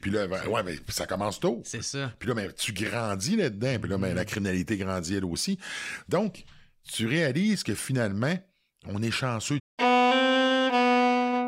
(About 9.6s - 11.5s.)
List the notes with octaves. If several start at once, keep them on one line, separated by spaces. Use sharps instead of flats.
B3
C4
B3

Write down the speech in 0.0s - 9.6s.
Puis là, ben, ouais, mais ça commence tôt. C'est ça. Puis là, ben, tu grandis là-dedans. Puis là, ben, la mm-hmm. criminalité grandit elle aussi. Donc, tu réalises que finalement, on est chanceux